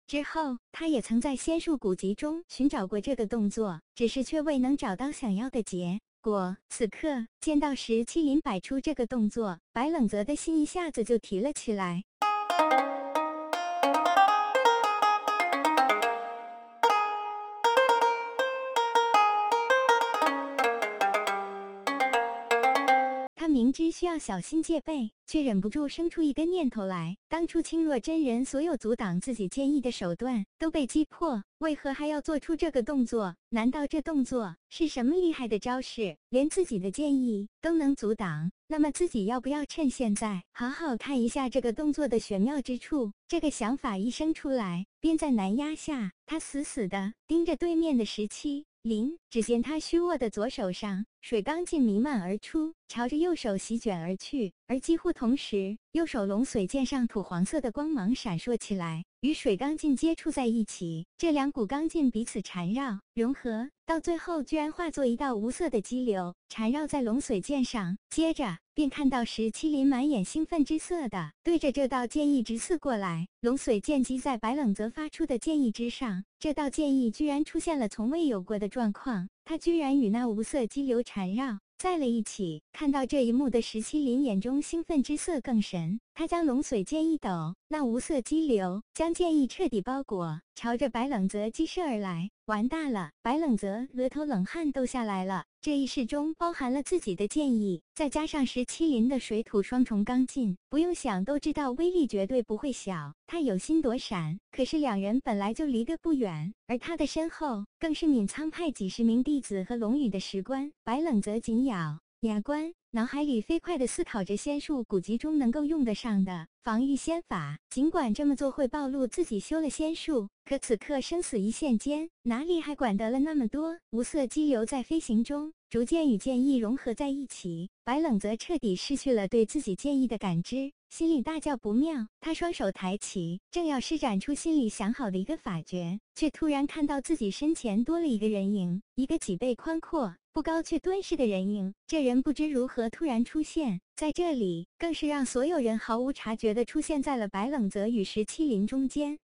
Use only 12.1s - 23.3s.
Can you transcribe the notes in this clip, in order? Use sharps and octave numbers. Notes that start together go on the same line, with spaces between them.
G#4
F4
D#4
C4
C#4
D#4
F4
C#4
D#4
F4
G4
G#4
C5
A#4
G#4
G#4
G#4
F4
C#4
D#4
C4
G#3
A#3
A#4
G#4
A#4
C5
A#4
A#4
C5
A#4
A#4
G#4
A#4
C5
A#4
A#4
G#4
D#4
C#4
C4
A#3
G#3
G3
G#3
G3
C#4
C4
A#3
A#3
C4
C#4
C4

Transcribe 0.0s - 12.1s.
之后，他也曾在仙术古籍中寻找过这个动作，只是却未能找到想要的结。果此刻见到石麒麟摆出这个动作，白冷泽的心一下子就提了起来。